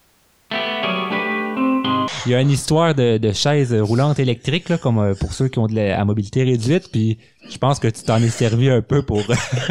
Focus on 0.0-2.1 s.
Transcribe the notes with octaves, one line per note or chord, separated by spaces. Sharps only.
A3 B3 G4
F#3 G3 G#4 A#4 C#5 D5
A3 D4 G4 B4
C4
G#2 C3 G#3 C6